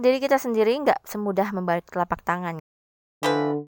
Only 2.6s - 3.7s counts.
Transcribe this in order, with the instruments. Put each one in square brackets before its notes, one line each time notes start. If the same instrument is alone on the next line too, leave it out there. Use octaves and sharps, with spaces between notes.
[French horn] D3 [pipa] E3 F3 B4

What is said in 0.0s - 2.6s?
diri kita sendiri nggak semudah membalik telapak tangan